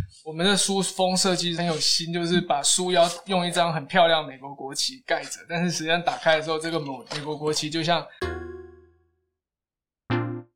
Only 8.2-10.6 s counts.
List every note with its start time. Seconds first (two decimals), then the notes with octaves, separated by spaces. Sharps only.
8.21 E2 F4 F#4 G#6
10.10 A#2 C4 D4 F4